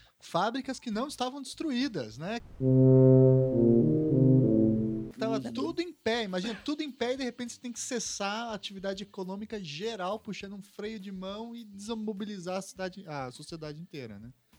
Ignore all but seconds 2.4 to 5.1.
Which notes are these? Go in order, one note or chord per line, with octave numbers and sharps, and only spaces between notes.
C3
A#2
D#3
C3
A2